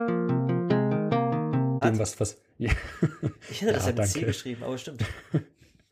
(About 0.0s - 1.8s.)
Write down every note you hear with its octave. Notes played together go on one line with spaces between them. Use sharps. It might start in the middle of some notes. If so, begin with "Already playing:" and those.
Already playing: A#3
F3
C3
F3
C3 G#3
D#3
C3 A#3
D#3
C3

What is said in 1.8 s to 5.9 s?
dem, was, was. Ja. Ich hätte das ja, mit C geschrieben, aber stimmt.